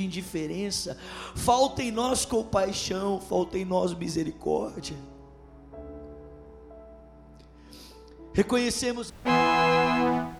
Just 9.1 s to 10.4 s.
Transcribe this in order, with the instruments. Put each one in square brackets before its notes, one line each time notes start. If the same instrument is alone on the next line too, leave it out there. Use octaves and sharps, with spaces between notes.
[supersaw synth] E3 B3 [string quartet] G#5 C6 E6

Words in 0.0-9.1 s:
de indiferença, falta em nós compaixão, falta em nós misericórdia. Reconhecemos,